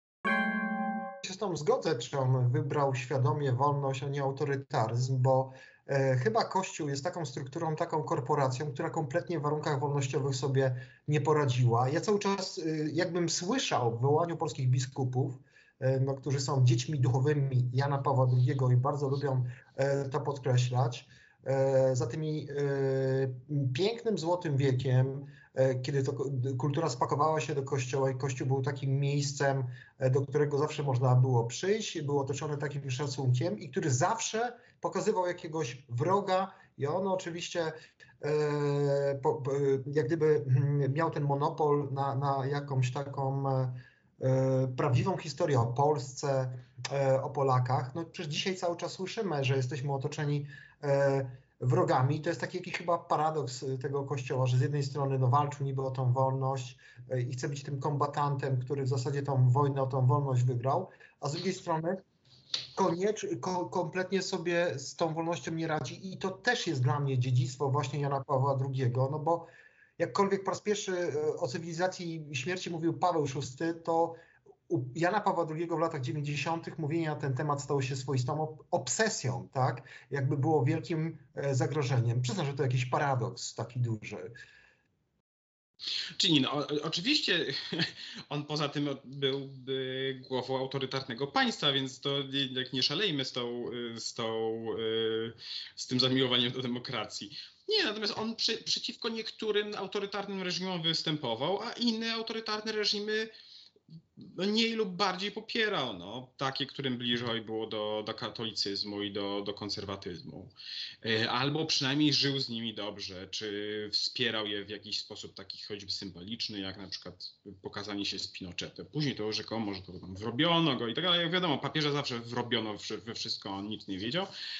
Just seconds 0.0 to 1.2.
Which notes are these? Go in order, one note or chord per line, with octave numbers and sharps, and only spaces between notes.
F#3 G#3 A3 C#5 G5 C6